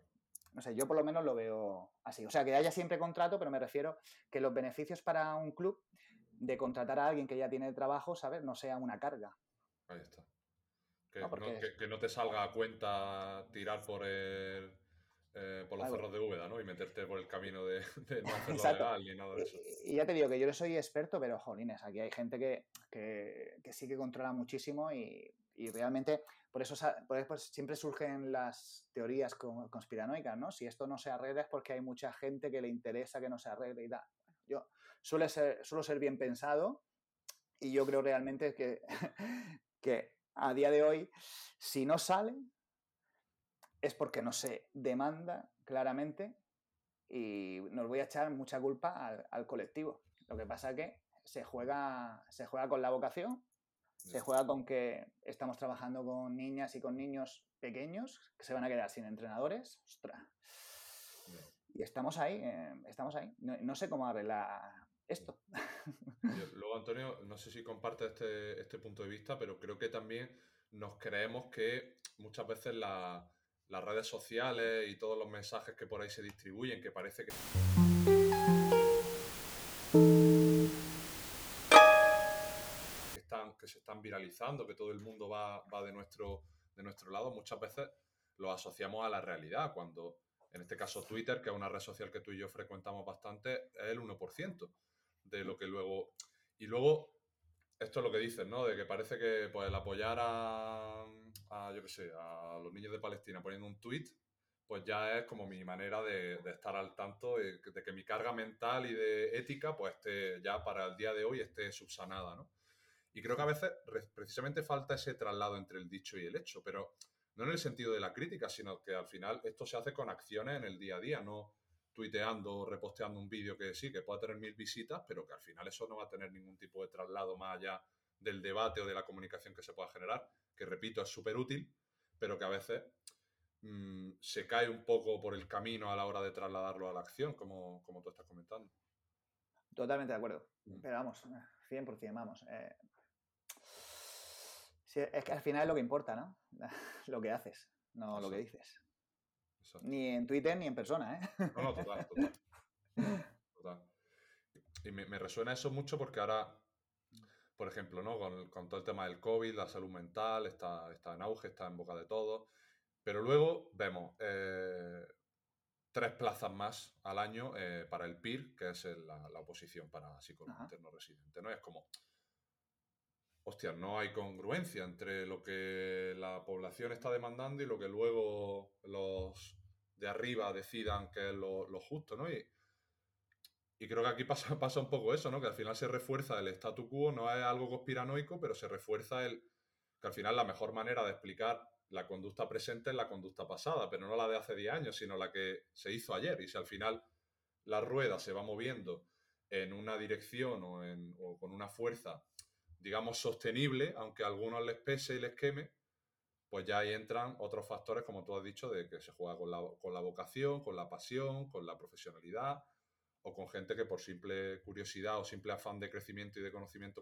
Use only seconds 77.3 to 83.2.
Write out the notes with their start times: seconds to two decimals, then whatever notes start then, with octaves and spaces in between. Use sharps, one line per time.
77.55 F#2
77.77 F3
78.07 G4
78.32 G#5
78.47 F3
78.72 A#4
79.94 E3 D#4 A4
81.71 D5 D#5 G#5